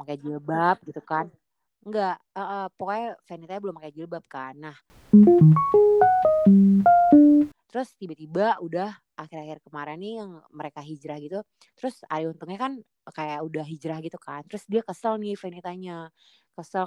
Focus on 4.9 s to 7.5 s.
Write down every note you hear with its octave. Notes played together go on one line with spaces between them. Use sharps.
G#3
F4
D#3
C#6
G#4
F#5
D#5
G3
F5
D4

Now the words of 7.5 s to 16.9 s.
terus tiba-tiba udah akhir-akhir kemarin nih yang mereka hijrah gitu terus Ari Untungnya kan kayak udah hijrah gitu kan terus dia kesel nih Venitanya kesel